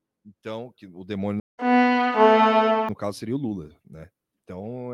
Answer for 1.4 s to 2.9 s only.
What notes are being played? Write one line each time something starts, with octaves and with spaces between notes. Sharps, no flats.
B3
A3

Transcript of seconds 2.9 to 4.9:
no caso seria o Lula, né? Então,